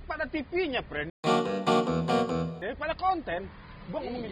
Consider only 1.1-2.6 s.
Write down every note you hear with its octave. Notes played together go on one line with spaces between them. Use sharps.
D#3 F#3 A#3 D4
G2
D#3 F#3 A#3 D4
E2
B2 F#3 A#3
E2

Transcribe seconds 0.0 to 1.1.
pada TV-nya, friend,